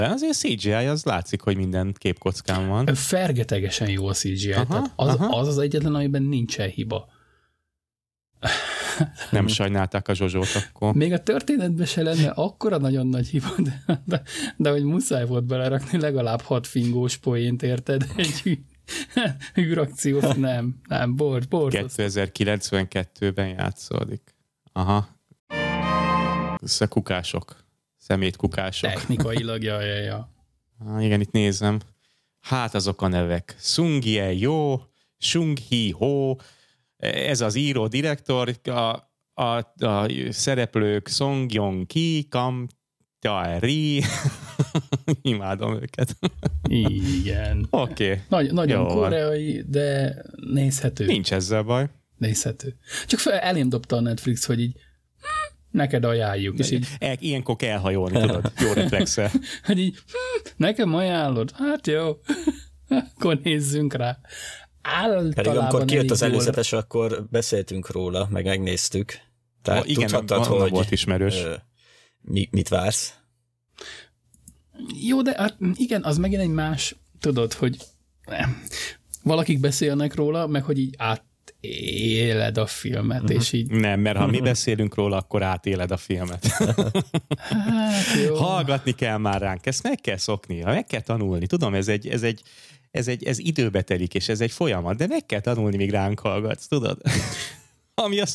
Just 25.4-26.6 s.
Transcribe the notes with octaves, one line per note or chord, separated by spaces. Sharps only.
D#2 D3 F3 A#4 D5
C5 D#5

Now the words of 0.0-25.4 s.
benne, azért CGI, az látszik, hogy minden képkockán van. Fergetegesen jó a CGI, Aha, tehát az, aha. az az egyetlen, amiben nincsen hiba. Nem sajnálták a Zsozsót akkor. Még a történetben se lenne akkora nagyon nagy hiba, de, de, de hogy muszáj volt belerakni legalább hat fingós poént, érted? Egy űrakció, nem, nem, bor, borzasztó. 2092-ben játszódik. Aha,